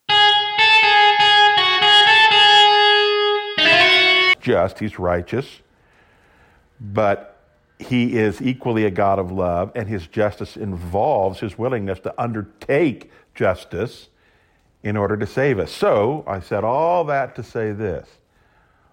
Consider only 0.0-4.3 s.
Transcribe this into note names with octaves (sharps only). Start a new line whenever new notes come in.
G#4
A4
G#4
G#4
F#4
G#4
A4
G#4
D#4
E4
F4
F#4